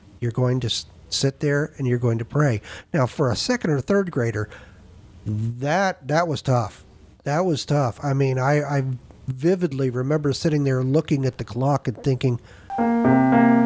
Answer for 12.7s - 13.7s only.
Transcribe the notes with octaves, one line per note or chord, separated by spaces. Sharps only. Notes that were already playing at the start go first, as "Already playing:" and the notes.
Already playing: G5
A#3
C3
A#3